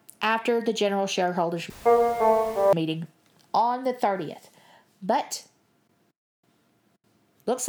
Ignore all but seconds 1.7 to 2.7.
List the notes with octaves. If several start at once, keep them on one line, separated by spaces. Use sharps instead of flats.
A#3
A3
G3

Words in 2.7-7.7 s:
meeting on the 30th. But looks